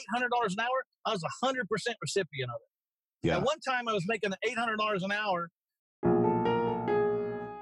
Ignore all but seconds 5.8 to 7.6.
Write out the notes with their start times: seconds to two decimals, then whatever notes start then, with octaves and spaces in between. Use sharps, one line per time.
6.03 B1 A#2 F3 G#4
6.24 A4
6.45 A#4
6.67 A4
6.88 G#4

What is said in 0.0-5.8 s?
$800 an hour, I was 100% recipient of it. Yeah. At one time, I was making $800 an hour,